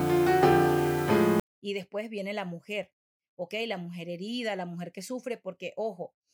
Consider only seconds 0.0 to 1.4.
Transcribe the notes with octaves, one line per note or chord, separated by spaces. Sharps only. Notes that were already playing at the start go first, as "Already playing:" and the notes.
Already playing: F2 D3 F3
F4
F#4
F2 D3 F3 G4
A2 F3 G#3